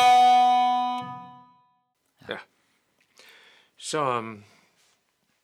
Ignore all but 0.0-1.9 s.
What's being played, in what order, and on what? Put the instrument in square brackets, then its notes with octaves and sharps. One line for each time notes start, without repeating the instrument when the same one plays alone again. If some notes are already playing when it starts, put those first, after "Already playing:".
Already playing: [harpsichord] B3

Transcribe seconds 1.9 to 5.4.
Ja. ja. Så um,